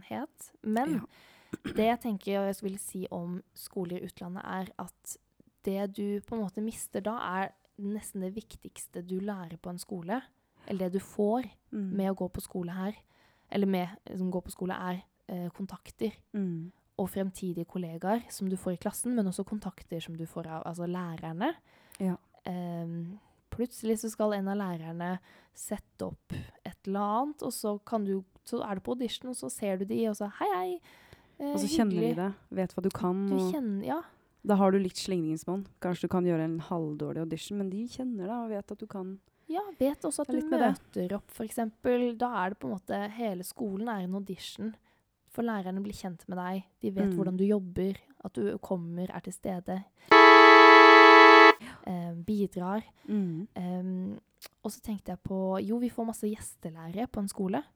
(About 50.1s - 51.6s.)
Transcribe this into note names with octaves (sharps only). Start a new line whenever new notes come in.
E4 G#4 A4 B5 C#6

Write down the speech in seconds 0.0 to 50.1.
het, men Ja. Det jeg tenker jeg vil si om skoler i utlandet, er at det du på en måte mister da, er nesten det viktigste du lærer på en skole, eller det du får Mm. med å gå på skole her, eller med som går på skole, er eh, kontakter Mm. og fremtidige kollegaer som du får i klassen, men også kontakter som du får av altså lærerne. Ja. Ehm, plutselig så skal en av lærerne sette opp et eller annet, og så, kan du, så er du på audition, og så ser du de, og så hei, hei. Eh, Og så kjenner de det, vet hva du kan. Du kjenner, ja. da har du litt slingringsmonn. Kanskje du kan gjøre en halvdårlig audition, men de kjenner deg og vet at du kan. Ja, vet også at du møter det. opp, eksempel. Da er det på en måte Hele skolen er en audition. For lærerne blir kjent med deg. De vet Mm. hvordan du jobber, at du kommer, er til stede,